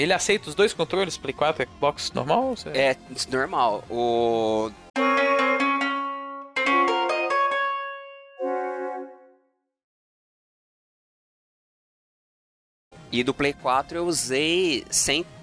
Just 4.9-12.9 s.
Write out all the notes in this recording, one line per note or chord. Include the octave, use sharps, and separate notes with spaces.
C4 A#4 C#5 G#5 C#6
C#4
C4
C#4
C#4
C4
C#4 F4 C5 F#5
A#4
D#5
C#5
C#5
C#4 F#4 C5 F#5